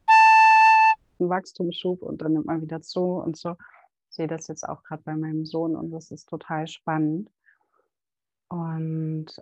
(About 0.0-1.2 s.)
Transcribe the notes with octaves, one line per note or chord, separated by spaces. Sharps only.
A5